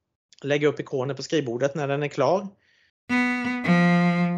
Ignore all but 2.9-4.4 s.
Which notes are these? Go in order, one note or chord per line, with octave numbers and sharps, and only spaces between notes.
B3
F3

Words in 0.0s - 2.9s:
Lägger upp ikonen på skrivbordet när den är klar.